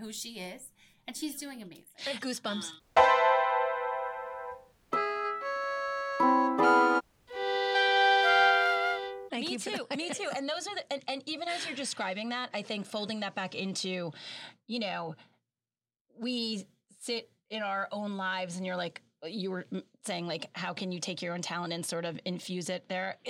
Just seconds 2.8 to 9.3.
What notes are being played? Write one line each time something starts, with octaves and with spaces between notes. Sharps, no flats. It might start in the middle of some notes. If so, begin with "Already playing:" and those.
B4 C5 E5 G5 A5 B5
G#4 E5
C#5
C4 E4
B3 E4 G#4 D5 F6
G4 B4
G5
F5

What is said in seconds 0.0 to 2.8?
who she is. And she's doing amazing. Goosebumps.